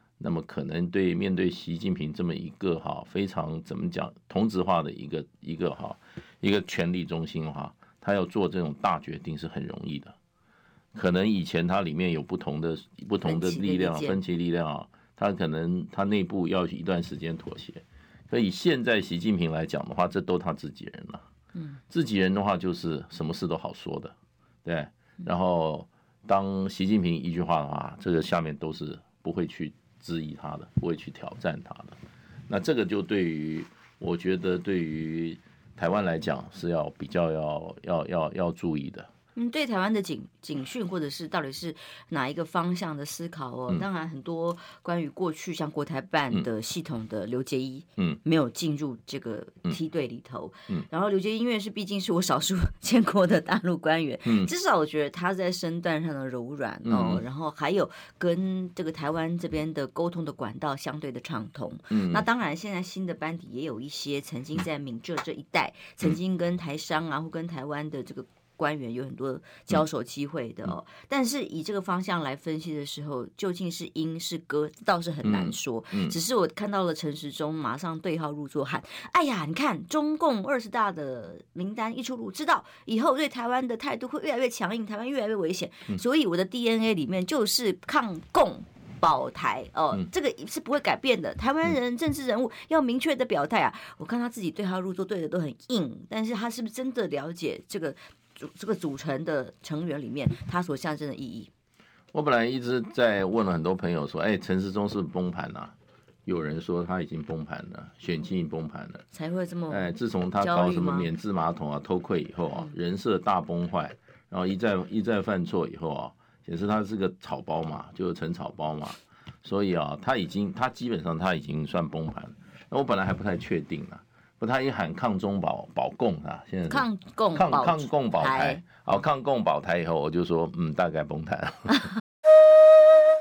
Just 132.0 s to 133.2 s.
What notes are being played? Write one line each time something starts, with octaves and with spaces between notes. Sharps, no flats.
D#5